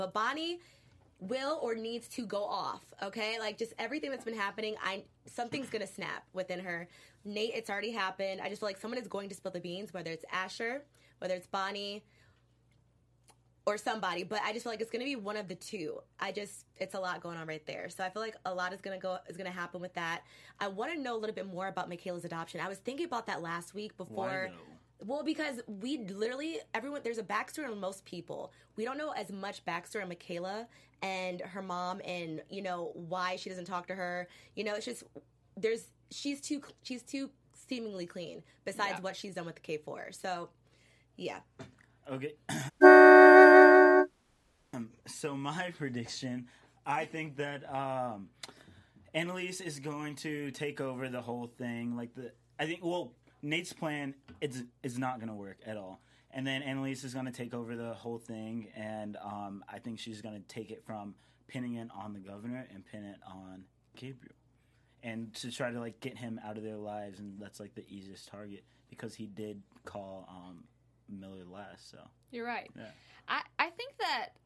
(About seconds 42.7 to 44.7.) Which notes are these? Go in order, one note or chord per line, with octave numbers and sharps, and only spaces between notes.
D4 F#4 D#5 G6